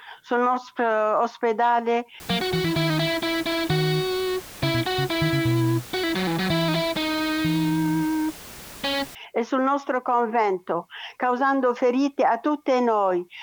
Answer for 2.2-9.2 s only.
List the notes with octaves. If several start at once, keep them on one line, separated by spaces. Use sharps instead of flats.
F#3 A#3
F#4
E3 F#4
E3 E4
D#3 E4
D#4
E4
E4
E4
D#3 F#4
C#3 E4
B2
F#4
C#3
E4
D#3
C#3
B2
F#4
E4
F#3
E3
F#3
E3 E4
D#4
E4
D#4
E3
C#4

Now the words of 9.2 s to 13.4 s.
e sul nostro convento, causando ferite a tutte noi,